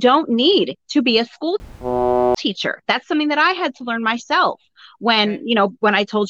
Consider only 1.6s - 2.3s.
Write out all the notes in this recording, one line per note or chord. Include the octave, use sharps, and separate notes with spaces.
B2